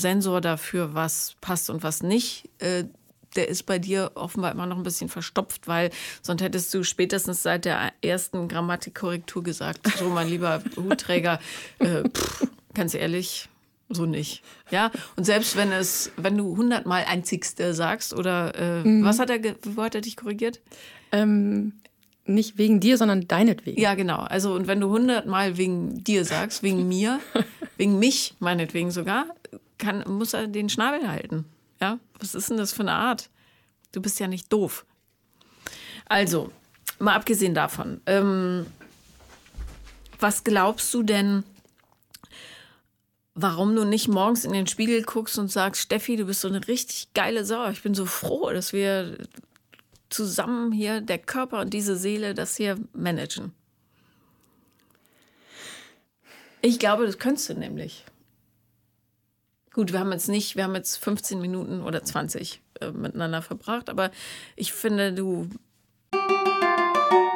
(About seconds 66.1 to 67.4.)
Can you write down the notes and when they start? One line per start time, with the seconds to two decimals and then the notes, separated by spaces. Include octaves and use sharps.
66.13 G4
66.29 G4
66.45 G4
66.62 F4
66.78 F4
66.95 D5
67.11 F#4 A#5